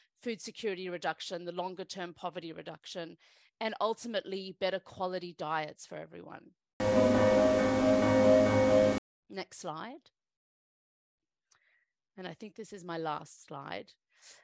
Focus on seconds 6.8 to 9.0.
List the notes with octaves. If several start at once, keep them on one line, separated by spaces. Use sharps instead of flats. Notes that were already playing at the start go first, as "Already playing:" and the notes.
Already playing: G#2 B3
G#3 B3
G#2
G#3 C4
G#2
G#3 C4
G#2
G#3 C4
G#2
G#3 C4